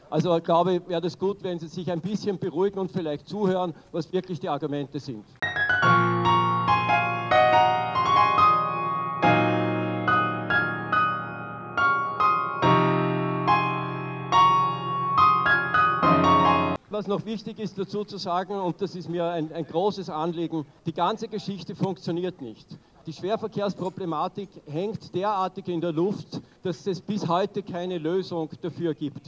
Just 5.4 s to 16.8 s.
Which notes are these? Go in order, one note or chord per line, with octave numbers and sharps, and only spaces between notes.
A#6
G#6
F#6
A#2 F3 C4 C#6 F6
A#5 C#6
G#5 C6
F5 G#5
D#5 F#5
F#5 A#5
C6
C#6
G#5 C6
C6 D#6
A#2 F#3 C4 D#4 F5 G#5
D#6 F#6
F6 G#6
D#6 F#6
C#6 F6
C6 D#6
C3 F3 C4 D#4 A#5 C#6
G#5 C6
A#5 C#6
C6 D#6
F6 G#6
D#6 F#6
F#2 C#3 F3 C4 D#4 C6 D#6
A#5 C#6
A#5
G#5 C6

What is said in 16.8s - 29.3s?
Was noch wichtig ist dazu zu sagen, und das ist mir ein, ein großes Anliegen, die ganze Geschichte funktioniert nicht. Die Schwerverkehrsproblematik hängt derartig in der Luft, dass es bis heute keine Lösung dafür gibt.